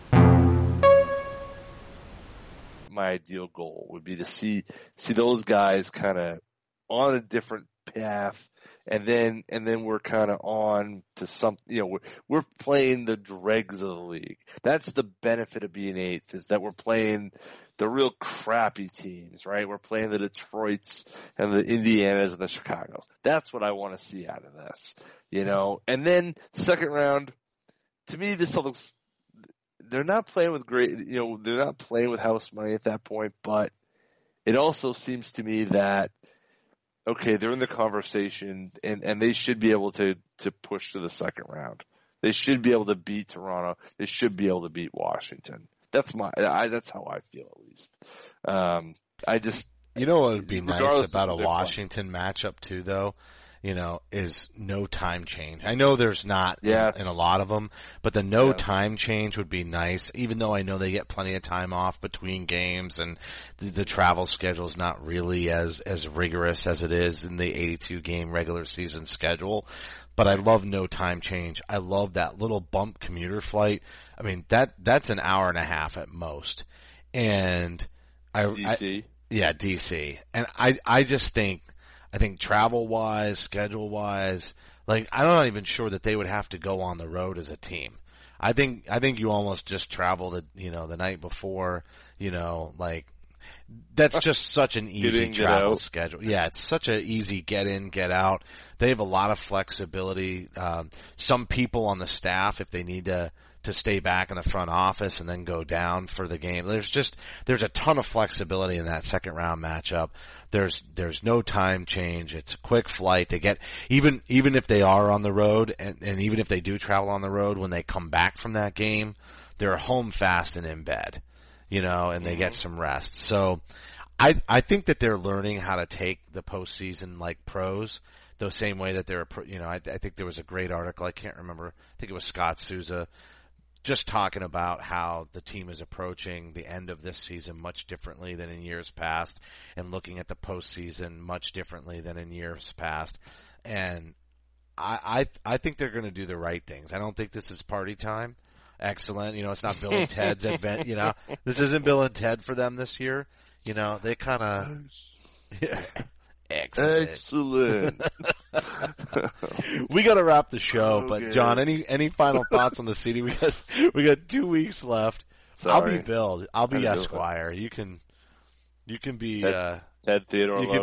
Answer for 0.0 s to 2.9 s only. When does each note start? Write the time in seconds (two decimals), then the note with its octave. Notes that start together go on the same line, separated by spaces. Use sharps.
0.13 F2 B2
0.83 C#5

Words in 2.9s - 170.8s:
my ideal goal. Would be to see see those guys kind of on a different path. And then and then we're kind of on to some you know we're, we're playing the dregs of the league. That's the benefit of being eighth is that we're playing the real crappy teams right? We're playing the detroits and the indianas and the chicagos that's what i want to see out of this you know? And then second round to me the celtics they're not playing with great you know they're not playing with house money at that point but it also seems to me that okay, they're in the conversation and, and they should be able to, to push to the second round. They should be able to beat Toronto. They should be able to beat Washington. That's my, I, that's how I feel at least. Um, I just, You know what would be nice about a Washington matchup too, though? You know, is no time change. I know there's not in- Yes. in, a lot of them, but the no Yes. time change would be nice. Even though I know they get plenty of time off between games, and the, the travel schedule is not really as as rigorous as it is in the 82 game regular season schedule. But I love no time change. I love that little bump commuter flight. I mean that that's an hour and a half at most, and I, I yeah, DC. And I, I just think, I think travel wise, schedule wise, like I'm not even sure that they would have to go on the road as a team. I think, I think you almost just travel the, you know, the night before, you know, like, that's just such an easy travel schedule. Yeah, it's such an easy get in, get out. They have a lot of flexibility. Um, some people on the staff, if they need to, to stay back in the front office and then go down for the game. There's just, there's a ton of flexibility in that second round matchup. There's, there's no time change. It's a quick flight. They get, even, even if they are on the road and, and even if they do travel on the road, when they come back from that game, they're home fast and in bed, you know, and they get mm-hmm. some rest. So I, I think that they're learning how to take the postseason like pros the same way that they're, you know, I, I think there was a great article. I can't remember. I think it was Scott Souza just talking about how the team is approaching the end of this season much differently than in years past and looking at the postseason much differently than in years past. And I, I, I think they're going to do the right things. I don't think this is party time. Excellent. You know, it's not Bill and Ted's event. You know, this isn't Bill and Ted for them this year. You know, they kind of, excellent. Excellent. we got to wrap the show, but. Jon, any any final thoughts on the CD? We got we got two weeks left. I'll be Bill. I'll be Gotta do it. Esquire. You can you can be Ted- uh Ted Theodore you could